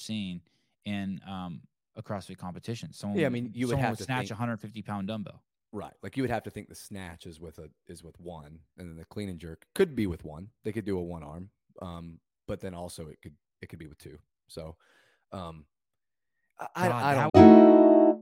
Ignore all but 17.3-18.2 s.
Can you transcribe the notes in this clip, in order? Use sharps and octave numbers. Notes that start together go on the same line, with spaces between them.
A3 D#4 E4 F#4 D#5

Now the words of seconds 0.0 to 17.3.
seen in um, a CrossFit competition. Someone, Yeah, I mean, you would to snatch think- a 150 pound dumbbell. Right. Like you would have to think the snatch is with a is with one, and then the clean and jerk could be with one. They could do a one arm, um, but then also it could it could be with two. So, um, I, I- God, I don't